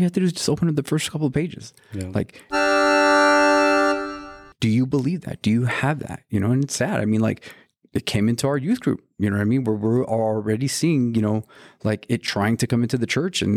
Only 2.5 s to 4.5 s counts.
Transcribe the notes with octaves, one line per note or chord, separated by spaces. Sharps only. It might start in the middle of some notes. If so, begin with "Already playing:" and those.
D4 G4 A5 E6 F6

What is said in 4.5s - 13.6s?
do you believe that? Do you have that? You know and it's sad. I mean like it came into our youth group you know what i mean? Where we're already seeing you know like it trying to come into the church and